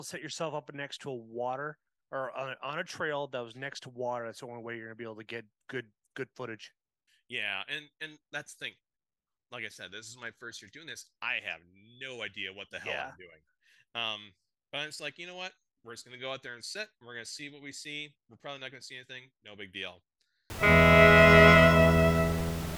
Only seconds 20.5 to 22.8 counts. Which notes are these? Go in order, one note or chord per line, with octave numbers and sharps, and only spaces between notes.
E2 G#3 E5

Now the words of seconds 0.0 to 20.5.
to set yourself up next to a water or on, on a trail that was next to water, that's the only way you're gonna be able to get good good footage. Yeah, and and that's the thing. Like I said, this is my first year doing this. I have no idea what the hell Yeah. I'm doing. Um, but I'm just like, you know what? We're just gonna go out there and sit. We're gonna see what we see. We're probably not gonna see anything. No big deal.